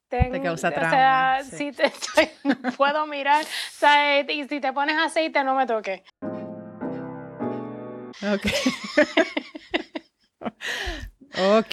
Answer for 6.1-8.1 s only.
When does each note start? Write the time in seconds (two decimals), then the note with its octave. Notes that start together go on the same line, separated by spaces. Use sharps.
6.22 A2 F3 G#3 C4
6.81 C2 C3 E3
7.39 B2 A3 D4 G#4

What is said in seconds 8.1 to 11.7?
Ok. ok,